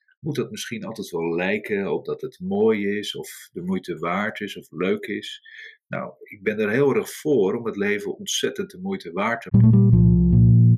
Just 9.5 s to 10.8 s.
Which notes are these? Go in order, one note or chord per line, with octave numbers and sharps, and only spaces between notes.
A#2 G3
A3
G3
C2 F3
A#2